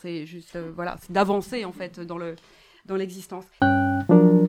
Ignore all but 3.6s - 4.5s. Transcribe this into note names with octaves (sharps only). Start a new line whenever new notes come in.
G2 C#4 G5 F#6
F3 F#3 D4 A#4